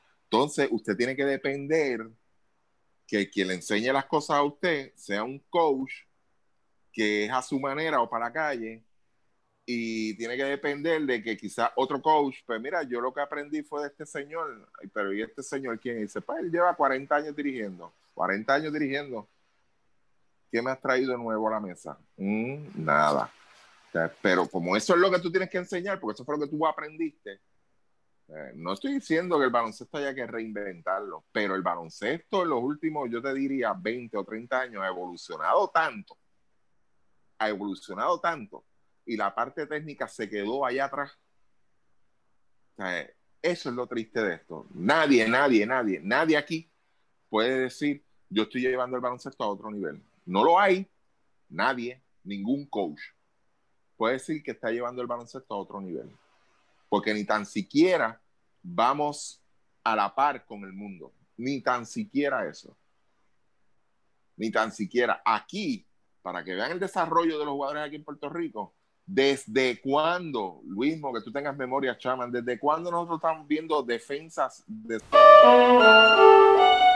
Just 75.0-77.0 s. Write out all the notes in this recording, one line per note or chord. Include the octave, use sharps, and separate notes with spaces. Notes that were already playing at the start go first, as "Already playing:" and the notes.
D5 D#5
B3
A3 F6
G4 A4
F#5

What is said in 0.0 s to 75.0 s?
Entonces, usted tiene que depender que quien le enseñe las cosas a usted sea un coach que es a su manera o para la calle y tiene que depender de que quizás otro coach, pues mira, yo lo que aprendí fue de este señor, pero ¿y este señor quién? dice, pues él lleva 40 años dirigiendo, 40 años dirigiendo. ¿Qué me has traído de nuevo a la mesa? Mm, nada. pero como eso es lo que tú tienes que enseñar, porque eso fue lo que tú aprendiste, eh, no estoy diciendo que el baloncesto haya que reinventarlo, pero el baloncesto en los últimos, yo te diría, 20 o 30 años ha evolucionado tanto ha evolucionado tanto y la parte técnica se quedó allá atrás. eso es lo triste de esto. Nadie, nadie, nadie, nadie aquí puede decir, yo estoy llevando el baloncesto a otro nivel. No lo hay. Nadie, ningún coach puede decir que está llevando el baloncesto a otro nivel. Porque ni tan siquiera vamos a la par con el mundo. Ni tan siquiera eso. Ni tan siquiera. Aquí para que vean el desarrollo de los jugadores aquí en Puerto Rico. ¿Desde cuándo, Luismo, que tú tengas memoria, Chaman, desde cuándo nosotros estamos viendo defensas de